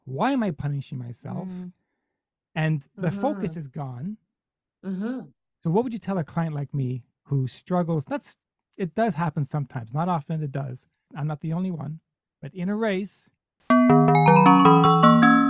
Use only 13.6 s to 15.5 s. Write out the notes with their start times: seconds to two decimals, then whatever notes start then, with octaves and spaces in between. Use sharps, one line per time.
13.70 B3
13.89 D#3
14.08 D#3
14.15 G#5
14.26 F#3 A#5
14.36 B5
14.46 C#4 A#5 C#6
14.59 C#6
14.65 E3 B5 D#6
14.84 E3 C#6 E6
15.03 A#3 C#6 E6
15.22 C#4 E6 G#6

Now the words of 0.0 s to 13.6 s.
Why am I punishing myself? Mhm. And the Mhm. focus is gone. hmm So, what would you tell a client like me who struggles? That's it does happen sometimes, not often it does. I'm not the only one, but in a race,